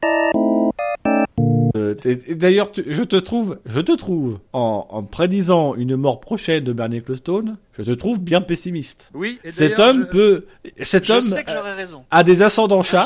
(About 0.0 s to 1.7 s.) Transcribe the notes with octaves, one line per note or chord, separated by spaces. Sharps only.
E4 D5 D#5 A5 A#5
A3 C4 D#4 E4
D5 F5 D#6
A3 C#4 D#4 D5 G5 E6
A#2 D3 A#3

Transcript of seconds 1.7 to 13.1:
euh, D'ailleurs, je te trouve, je te trouve en, en prédisant une mort prochaine de Bernie Ecclestone, je te trouve bien pessimiste. Oui, et Cet d'ailleurs, homme je- peut, cet Je homme sais que a- j'aurais raison. a des ascendants Un chats.